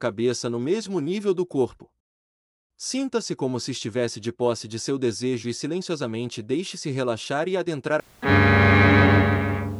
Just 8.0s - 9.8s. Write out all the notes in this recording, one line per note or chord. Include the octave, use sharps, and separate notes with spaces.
D2 G2 C#3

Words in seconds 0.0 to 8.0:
cabeça no mesmo nível do corpo. Sinta-se como se estivesse de posse de seu desejo e silenciosamente deixe-se relaxar e adentrar